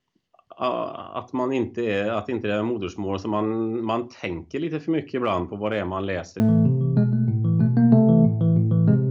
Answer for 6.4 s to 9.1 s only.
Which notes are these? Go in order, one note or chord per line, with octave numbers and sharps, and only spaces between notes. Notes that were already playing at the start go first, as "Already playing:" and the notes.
Already playing: A2 A3
E3
C3
E3
B2 G#3
A3
A2
E3
B2 A3
A#3
C3 A3
E3
A2
E3
A2
E3
C3 G#3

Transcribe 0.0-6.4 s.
att man inte är, att inte är modersmål. Så man, man tänker lite för mycket ibland på vad det är man läser.